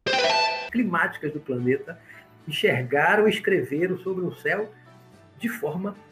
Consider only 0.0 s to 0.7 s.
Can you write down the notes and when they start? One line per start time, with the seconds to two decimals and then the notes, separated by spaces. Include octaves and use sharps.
0.08 C5
0.13 G5
0.18 B4
0.24 E5
0.29 A5